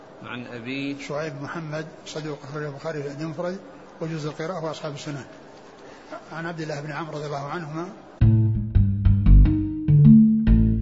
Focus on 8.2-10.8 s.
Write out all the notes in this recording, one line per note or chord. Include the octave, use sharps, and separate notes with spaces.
A2
G#3
G2
G2
G1
D#4
D3
A3
A1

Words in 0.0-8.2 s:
عن أبي شعيب محمد صدوق أخرجه البخاري في المفرد وجزء القراءة وأصحاب السنن عن عبد الله بن عمرو رضي الله عنهما